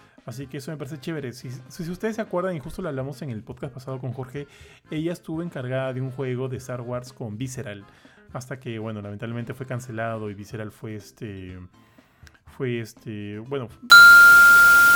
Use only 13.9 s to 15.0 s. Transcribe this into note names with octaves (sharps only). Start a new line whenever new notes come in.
F6